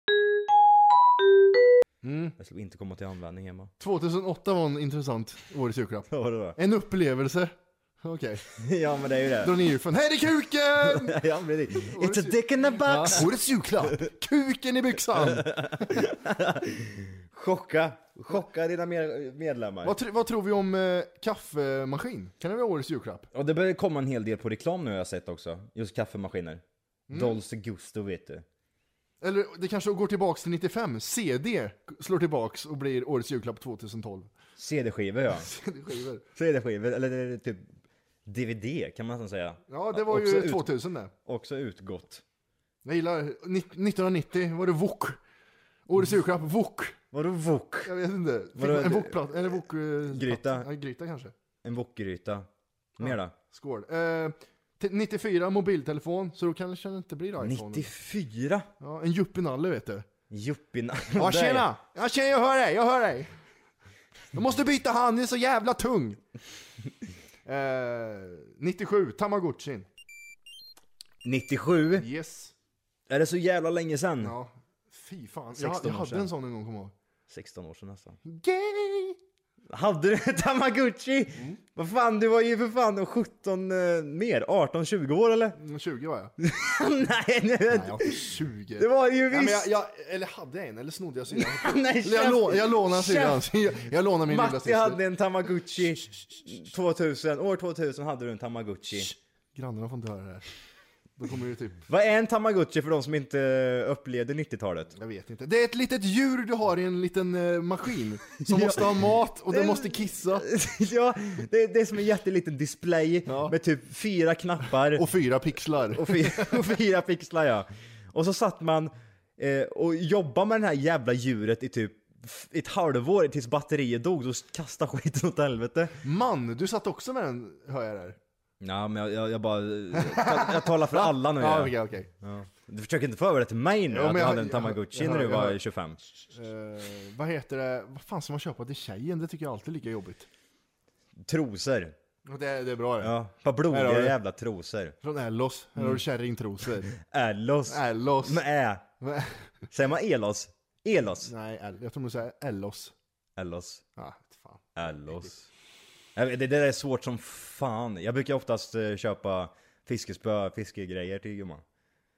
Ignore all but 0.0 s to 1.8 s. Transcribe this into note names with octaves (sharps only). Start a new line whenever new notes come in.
G#4
G#5
B5
G4
B4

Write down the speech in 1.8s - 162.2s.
Mm. Det skulle inte komma till användning hemma. 2008 var en intressant årets julklapp. Var det då? En upplevelse. Okej. ja men det är ju det. Dra ner från, här är kuken! ja, men det It's a dick in the box! Ja, årets julklapp! Kuken i byxan! Chocka! Chocka dina med- medlemmar. vad, tr- vad tror vi om eh, kaffemaskin? Kan det vara årets julklapp? Och det börjar komma en hel del på reklam nu har jag sett också. Just kaffemaskiner. Mm. Dolce Gusto vet du. Eller det kanske går tillbaks till 95, CD slår tillbaks och blir årets julklapp 2012. CD-skivor ja. CD-skivor. CD-skivor, eller det är typ DVD kan man nästan säga. Ja, det var Också ju ut- 2000 det. Också utgått. Jag gillar, ni- 1990 var det Wok. Årets julklapp, Wok. Vadå wok? Jag vet inte. Vadå, en wokplatta, eller wok... eh, Gryta. Ja, gryta kanske. En wokgryta. Mer då? Skål. Eh, t- 94 mobiltelefon, så då kanske det inte blir iPhone. 94? Ja, en juppinalle vet du. Juppin. Ja tjena! Ja tjena, jag hör dig, jag hör dig! Jag måste byta hand, den är så jävla tung! eh, 97, Tamagotchin. 97? Yes. Är det så jävla länge sedan? Ja, fy fan. Jag, 16 jag år hade sedan. en sån en gång, kommer jag ihåg. 16 år sedan nästan. Gay! Hade du Tamagotchi? Mm. Vad fan, du var ju för fan 17 eh, mer, 18-20 år eller? Mm, 20 var jag. Nej, nu... Nej, jag var inte 20. Det var ju Ja, men visst! jag, jag, eller hade jag en, eller snodde jag syrran? Nej, Eller jag, lå, jag lånade syrran. Jag, jag lånade min lilla syster. hade en Tamagotchi 2000, år 2000 hade du en Tamagotchi. Grannarna får inte höra det här. Då kommer det typ, Vad är en tamagotchi för de som inte upplevde 90-talet? jag vet inte. Det är ett litet djur du har i en liten eh, maskin. Som måste ha mat och den måste kissa. ja, det, det är som en jätteliten display Ja. med typ fyra knappar Och fyra pixlar. och, fyra, och fyra pixlar ja. Och så satt man eh, och jobbade med det här jävla djuret i typ ett halvår tills batteriet dog, då kastade skiten åt helvete. Man, du satt också med den, hör jag där. Ja, men jag, jag, jag bara... Jag, jag talar för alla nu. Ja, okej, okej. Ja. Du försöker inte få över det till mig nu, Ja, att du hade en tamagotchi när du var jag- 25. Eh, vad heter det, vad fan ska man köpa till tjejen? Det tycker jag alltid är lika jobbigt. Trosor. Det, det är bra det. Ja, har blodiga du. jävla trosor. Från Ellos, här har du kärringtrosor. Ellos. Ellos. Med ä. Säger man elos? Elos? Nej, jag tror man säger Ellos. Ellos. Ja, vet fan. Ellos. Det där är svårt som fan. Jag brukar oftast eh, köpa fiskespö, fiskegrejer till gumman.